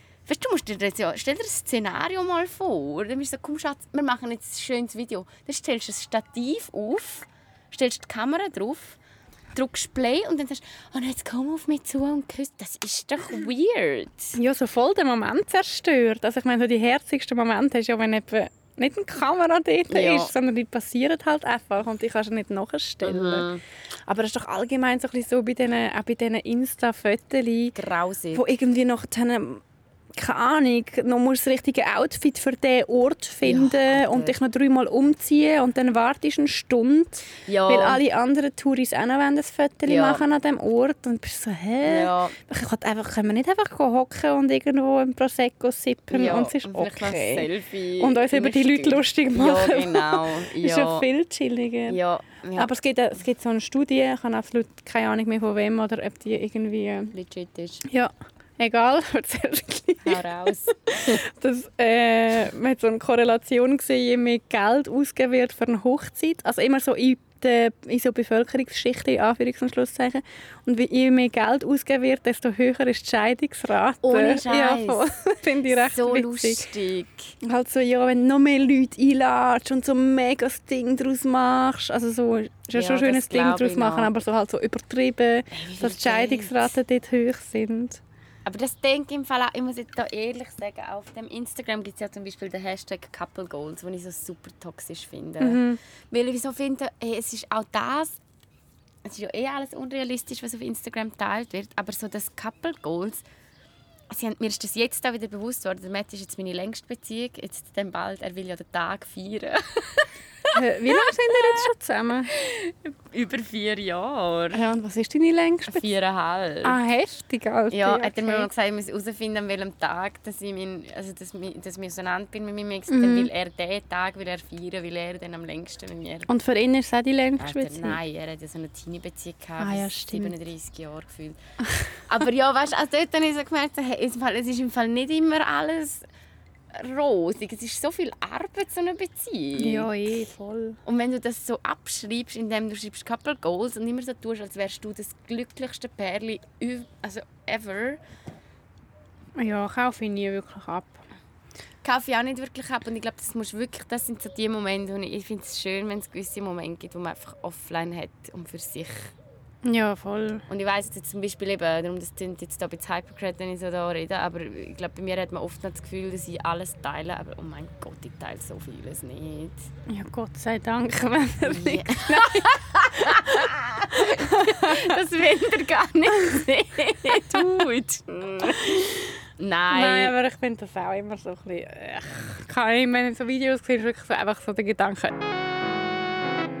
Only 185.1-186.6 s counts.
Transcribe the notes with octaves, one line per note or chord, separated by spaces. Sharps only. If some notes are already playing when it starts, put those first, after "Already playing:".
Already playing: C#2 C#3 E3
G#4
F#4
A2 E3 G#3
C#3 E3 C4
E4